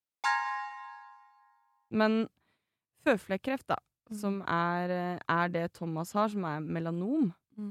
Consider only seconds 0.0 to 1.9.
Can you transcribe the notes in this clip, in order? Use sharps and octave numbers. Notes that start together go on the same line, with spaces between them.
G#5 A#5 C6 F6 G#6 A#6